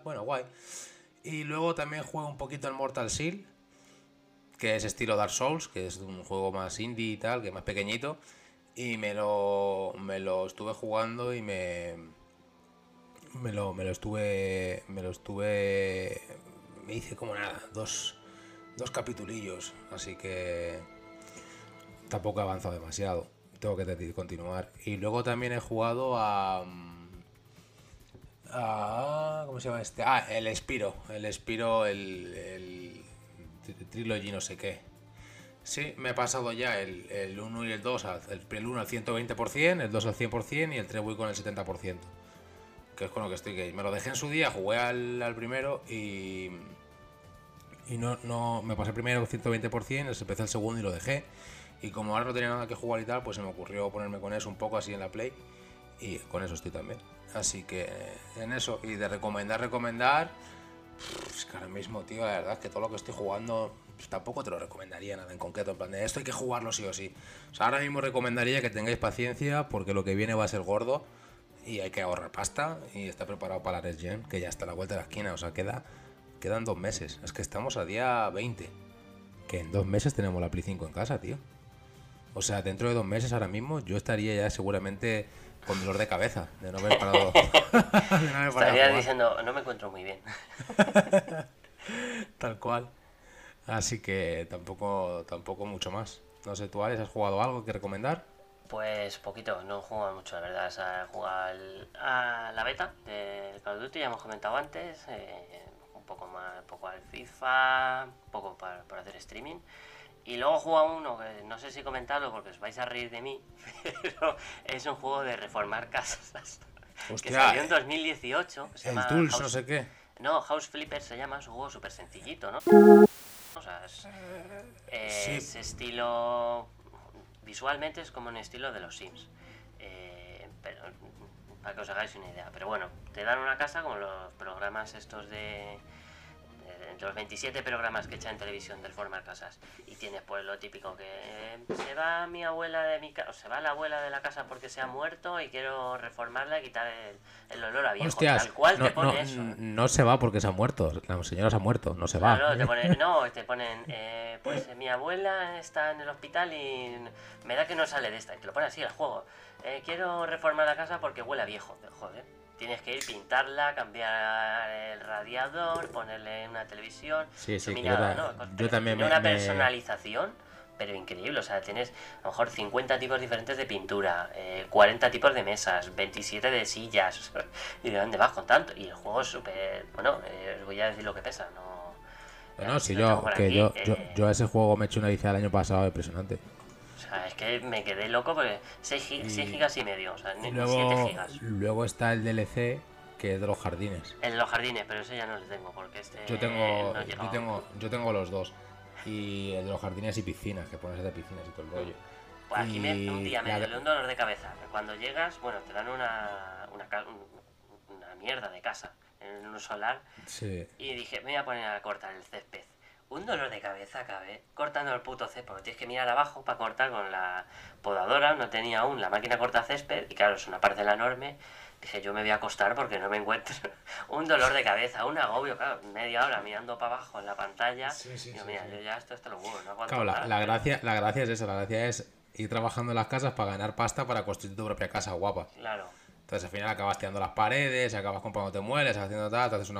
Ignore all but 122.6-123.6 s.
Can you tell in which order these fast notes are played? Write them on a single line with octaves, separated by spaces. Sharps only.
F4 G#4 G#3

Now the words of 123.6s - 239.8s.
O sea, es, Sí. es estilo... Visualmente es como un estilo de los Sims. Eh, pero, para que os hagáis una idea. Pero bueno, te dan una casa como los programas estos de... de- Entre los 27 programas que echan en televisión del formar casas. Y tienes pues lo típico que eh, se va mi abuela de mi casa, se va la abuela de la casa porque se ha muerto y quiero reformarla y quitar el, el olor a viejo. Hostias, Tal cual no, te pone no, eso. no se va porque se ha muerto. La señora se ha muerto, no se va. Claro, te ponen, no, te ponen, eh, pues eh, mi abuela está en el hospital y me da que no sale de esta. Y te lo pone así el juego. Eh, quiero reformar la casa porque huele a viejo. Joder, tienes que ir, pintarla, cambiar el radiador, ponerle una televisión. Sí, sí, ¿no? yo Pero también tiene me- una personalización, pero increíble. O sea, tienes a lo mejor 50 tipos diferentes de pintura, eh, 40 tipos de mesas, 27 de sillas. ¿Y de dónde vas con tanto? Y el juego es súper. Bueno, eh, os voy a decir lo que pesa, no. No, no, si tengo yo, por que aquí, yo, yo, eh, yo a ese juego me he hecho una edición el año pasado impresionante. Sea, es que me quedé loco porque 6, Y- gigas y medio, o sea, ni Y 7 luego, gigas. luego está el DLC que es de los jardines. En los jardines, pero ese ya no le tengo porque este. Yo tengo, no yo tengo, yo tengo los dos. Y el de los jardines y piscinas, que pones de piscinas y todo el rollo. Pues aquí me- Y un día me la- dio un dolor de cabeza. Cuando llegas, bueno, te dan una, una, una mierda de casa en un solar Sí. y dije, me voy a poner a cortar el césped. Un dolor de cabeza acabé cortando el puto césped, porque tienes que mirar abajo para cortar con la podadora, no tenía aún la máquina corta césped, y claro, es una parcela enorme. Dije, yo me voy a acostar porque no me encuentro. un dolor de cabeza, un agobio, claro, media hora mirando para abajo en la pantalla. Sí, sí, Digo, sí, mira, sí. yo ya esto está lo huevo, no aguanto Claro, la gracia, la gracia es eso, la gracia es ir trabajando en las casas para ganar pasta para construir tu propia casa guapa. Claro. Entonces al final acabas tirando las paredes, acabas comprándote muebles, haciendo tal, te haces una